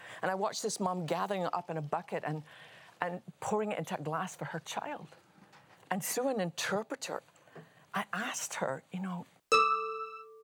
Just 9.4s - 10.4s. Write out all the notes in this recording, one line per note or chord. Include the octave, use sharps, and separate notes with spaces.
A4 D6 E6